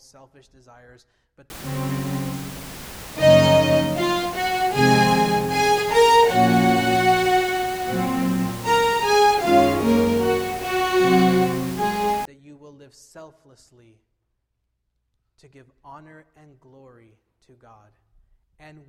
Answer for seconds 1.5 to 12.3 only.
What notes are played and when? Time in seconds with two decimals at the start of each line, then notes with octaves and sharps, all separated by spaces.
1.62 C#3 F#3 C4
3.18 F#2 C#3 F3 A#3 C#4 D#4 D#5
3.97 F4 F5
4.35 F#4 F#5
4.75 F2 C3 D#3 G#3 C4 G#4 G#5
5.53 G#4 G#5
5.92 A#4 A#5
6.31 A#2 F3 A#3 C#4 F#4 F#5
7.88 A#2 F#3 C4
8.66 A#4 A#5
9.05 G#4 G#5
9.44 F#2 D#3 G#3 C#4 F4 F5
9.83 A#3 A#4
10.23 F#4
10.62 F#4
11.01 C3 F#3 C4
11.79 G#3 G#4